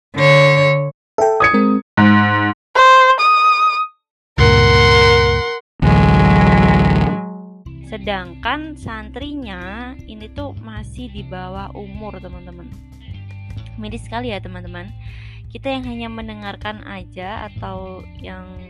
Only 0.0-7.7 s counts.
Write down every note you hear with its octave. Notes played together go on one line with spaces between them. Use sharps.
D3 C#5
A4 E5 G5
D#6 G#6 C#7
G#3 C4 A#4
G#2
C5
D#6
C#2 G2 A#2 A#4 F#5 C6
A1 D2 F#3 G#3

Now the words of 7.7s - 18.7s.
Sedangkan santrinya ini tuh masih di bawah umur teman-teman. Medis sekali ya teman-teman. Kita yang hanya mendengarkan aja atau yang